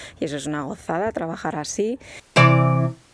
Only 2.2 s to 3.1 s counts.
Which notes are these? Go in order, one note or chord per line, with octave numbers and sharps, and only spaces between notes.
C3 E3 D5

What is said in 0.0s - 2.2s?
Y eso es una gozada, trabajar así.